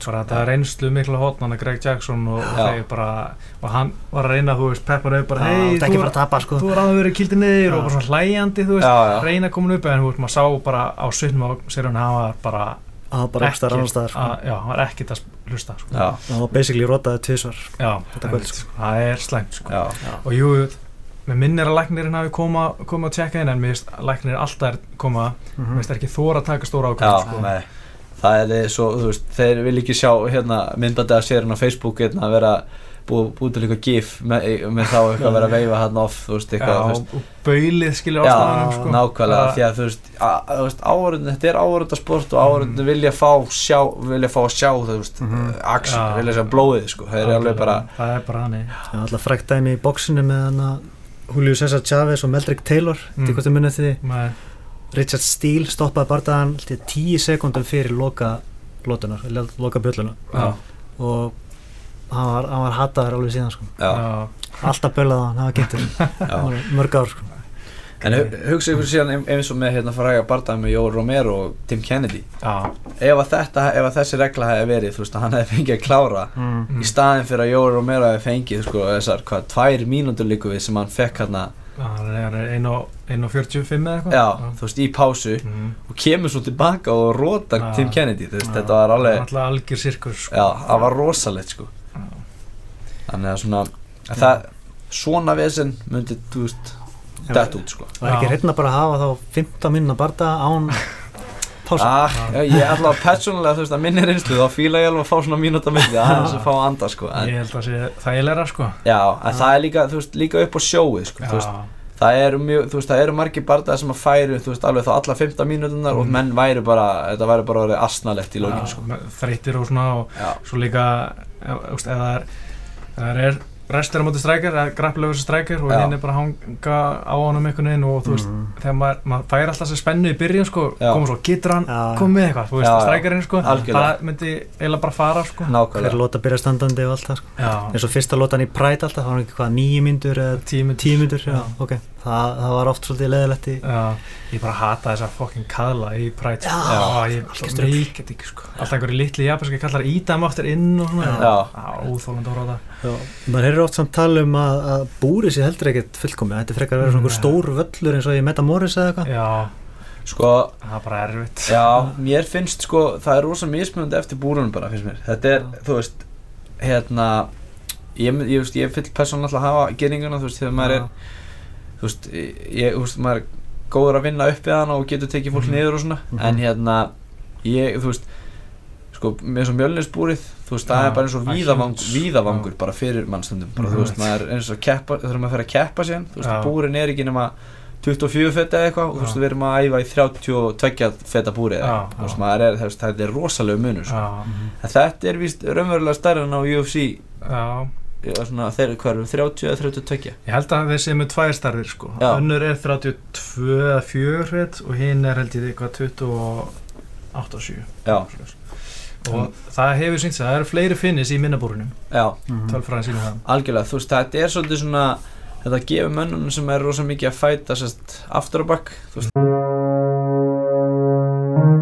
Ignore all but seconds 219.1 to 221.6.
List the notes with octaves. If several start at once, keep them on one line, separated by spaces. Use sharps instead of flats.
C#3
D#3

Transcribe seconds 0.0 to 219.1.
sko. bara þetta reynslu mikla hotnan að Greg Jackson og, og þeir bara og hann var að reyna, þú veist, peppar auð bara hei, þetta er að tapa sko þú er aðeins verið kildið niður Já. og bara svona hlæjandi, þú veist, Já, já. reyna að koma upp en þú veist, maður sá bara á svitnum á sér hann hafa bara það var bara staðar sko. að, já, hann var ekkert að hlusta sko. það var basically rotaði tvisvar já, Þetta kvöld, einmitt, sko. það er slæmt já, með minn er að læknirinn hafi koma, koma að tjekka inn en mér finnst að læknirinn alltaf er koma mér Mhm. finnst ekki þóra að taka stóra já, ákvæm sko. nei það er svo, þú veist, þeir vil ekki sjá hérna myndbandi af sérinn á Facebook hérna að vera búið búið til eitthvað gif með, með þá eitthvað að vera að veifa hann off þú veist, Já, eitthvað veist, og baulið skilur Já, ástæðanum sko. nákvæmlega, því að þú veist, að, veist áhörðin, þetta er áhörðin sport og áhörðin vilja fá sjá, vilja fá að sjá þú veist, Mhm. action, Já. vilja sjá blóðið, sko, það er alveg bara, Það er bara hann Já, alltaf frækt dæmi í bóksinu með hann að Julio César Chávez og Meldrick Taylor Mm. mm. hvort þið munið því Nei, Richard Steele stoppaði bardaðan ég, tíu sekundum fyrir loka lótunar, eller loka bjölluna já, og hann var, hann var hataður alveg síðan sko. já, já, alltaf bölaði hann, það var kynntur já. mörg ár sko. En hu- hugsa ykkur síðan ein- eins og með hérna fræga bardaði með Joe Romero og Tim Kennedy. já, Ef þetta, ef þessi regla hefði verið, þú veist, að hann hefði fengið að klára mm. Mm. í staðin fyrir að Joe Romero hefði fengið, sko, þessar, hvað, tvær mínútur líku við sem hann fekk hérna, hann er 1.45 eða eitthvað já, þú veist, í pásu Mm. og kemur svo tilbaka og rótar Já. Tim Kennedy, þú veist, þetta var alveg, alltaf algjör sirkus sko. já, það var rosalegt, sko. Já. Þannig að svona, að það, svona vesen myndi, þú veist, dett út, sko. var ekki Já. reyna bara að hafa þá 15 minna barda án pása Ah, ég ætla að persónulega, þú veist, að minni reynslu þá fíla ég alveg að fá svona mínúta milli aðeins að fá að anda, sko en, ég held að sé þægilegra sko Já, en það er líka, þú veist, líka upp á sjóið, sko þú veist, það eru mjög, þú veist, það eru margir bardaðar sem að færu, veist, alveg þá alla 15 mínútunar og Mm. menn væru bara, þetta væri bara orðið asnalegt í lógin, sko með þreyttir og svona og Já, svo líka það er, ef það er restur á móti strækjar grapplegur sem strækjar og er bara að hanga á honum einhvern veginn og þú veist, Mm. þegar maður, maður fær alltaf þessi spennu í byrjun sko, koma svo, getur hann komið með eitthvað, þú veist, strækjarinn sko Algjörlega. það myndi eiginlega bara fara sko. Hver lóta byrja standandi og allt það sko. eins og fyrsta lótan í Pride alltaf, það var ekki hvað nýju myndur eða tími tíu myndur, já, Já. ok. Það, það var oft svolítið leðilegt í Já, ég bara hata þessa fokkin kaðla í Pride sko. Já, Já, ég er mikið ekki sko. Alltaf einhverju litli japanski kallar ídæm aftur inn og svona. Úþólandi að horfa það Já, maður heyrir oft samt tala um að, að búri sér heldur ekkert fullkomið, þetta er frekar að vera svona stór völlur eins og í Metamoris eða eitthvað. Já, Sko, það er bara erfitt. já, mér finnst, sko, það er rosa mismunandi eftir búrunum bara, finnst mér. Þetta er, Já. þú veist, hérna Ég, ég, ég, ég fyll persónulega að hafa geringuna, þú veist, þegar maður er þú veist, ég, þú veist, maður er góður að vinna upp við hana og getur tekið fólk Mhm. niður og svona, Mhm. en hérna ég, þú veist sko, með svo mjölninsbúrið, þú veist, það er bara eins og það víðavang, víðavangur bara fyrir mannstundum, bara, Mhm. þú veist, maður er eins og keppa, þurfum að fara að keppa síðan, þú veist, búrin er ekki nema 24 feta eða eitthvað, og þú veist, við erum að æfa í 32 feta búrið, þú veist, maður er, veist, þetta er rosalegu munur, sko. En þetta er víst raunverulega stærri en á UFC, svona, þeir, hvað erum, 30 eða 32, Ég held að þessi er með tvær starfir sko. Önnur er 32 eða 4 hret og hinn er held ég eitthvað 28 og 7 já, og það hefur sínt sig, það eru fleiri finnis í minnabúrunum. Mhm. tölfræðin sínum það. Algjörlega, þú veist, þetta er svolítið svona þetta gefur mönnunum sem er rosa mikið að fæta sérst, aftur á bakk, þú veist,